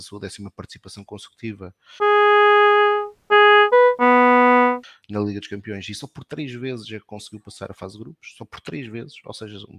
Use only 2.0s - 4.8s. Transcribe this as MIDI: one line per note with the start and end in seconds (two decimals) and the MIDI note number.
2.01 3.06 68
3.31 3.64 68
3.72 3.89 71
4.00 4.73 59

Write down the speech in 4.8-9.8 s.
na Liga dos Campeões e só por três vezes é que conseguiu passar a fase de grupos, só por três vezes, ou seja,